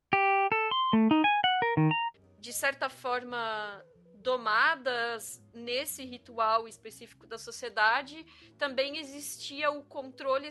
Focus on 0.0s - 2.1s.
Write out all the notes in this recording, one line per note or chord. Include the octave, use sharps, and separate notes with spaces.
G4
A4
C6
A3
D#4
G#5
F#5
A#4
D#3
A#5